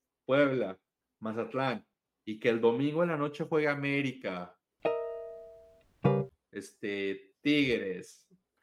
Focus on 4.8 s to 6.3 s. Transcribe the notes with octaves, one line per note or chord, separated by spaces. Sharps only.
A#4 D#5 E5
C2 C#3 G3 A#4 B4 F5